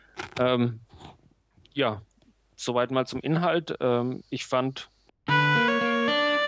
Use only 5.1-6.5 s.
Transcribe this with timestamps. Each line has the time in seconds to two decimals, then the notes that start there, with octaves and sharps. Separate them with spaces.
5.29 D3 B4
5.55 A#3
5.69 C#5
5.81 A#3
6.08 D4 D5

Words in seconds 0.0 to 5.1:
Ähm, ja, soweit mal zum Inhalt. Ähm, ich fand